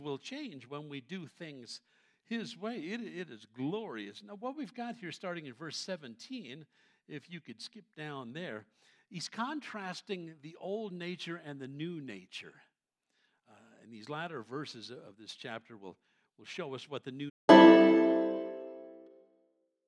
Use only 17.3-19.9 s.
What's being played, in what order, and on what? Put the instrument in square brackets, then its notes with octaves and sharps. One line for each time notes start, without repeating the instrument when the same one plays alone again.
[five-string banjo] G3 C4 E4 A4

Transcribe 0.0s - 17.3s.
will change when we do things His way. It, it is glorious. Now, what we've got here, starting in verse 17, if you could skip down there, He's contrasting the old nature and the new nature. Uh, and these latter verses of this chapter will will show us what the new